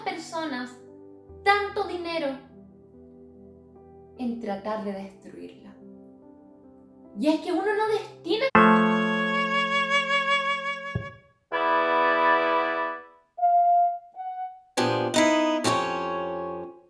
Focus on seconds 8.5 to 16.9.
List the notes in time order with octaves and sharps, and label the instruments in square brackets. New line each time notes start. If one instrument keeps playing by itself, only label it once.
[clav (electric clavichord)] F3 A3 C5 [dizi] C#5
[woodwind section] E2 B3 E4 D5
[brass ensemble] F5
F#5
[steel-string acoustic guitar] A#2 F3 B3 D4 G4 G#5
B3 D#4 E4
F2 C#4 G4 A4 C#5